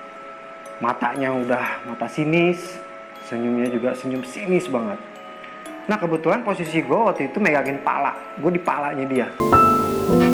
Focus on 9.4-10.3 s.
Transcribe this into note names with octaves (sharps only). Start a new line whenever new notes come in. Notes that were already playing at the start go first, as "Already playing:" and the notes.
Already playing: D3 A3 D4 F4 C6
E6
F3 B3 F4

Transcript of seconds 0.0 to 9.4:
matanya udah mata sinis senyumnya juga senyum sinis banget Nah kebetulan posisi gue waktu itu megangin pala, gue di palanya dia,